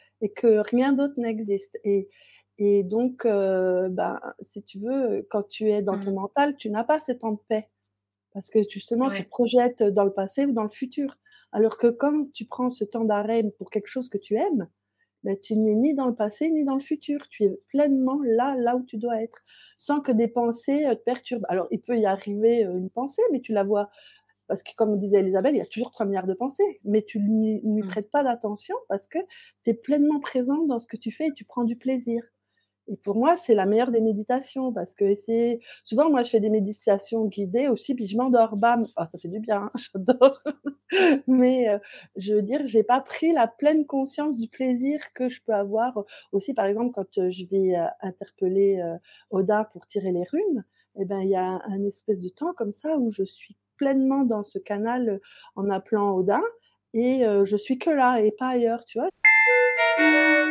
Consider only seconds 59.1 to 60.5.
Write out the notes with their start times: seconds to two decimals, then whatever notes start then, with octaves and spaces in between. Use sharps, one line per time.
59.25 A5 C7
59.47 B4
59.78 A#4 E5 A#5
59.98 D#4 F#4
60.13 D5